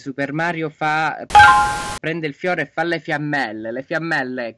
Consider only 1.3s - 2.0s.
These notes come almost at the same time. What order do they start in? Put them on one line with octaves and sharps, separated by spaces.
G#5 G6 F6 C6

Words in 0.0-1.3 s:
Super Mario fa,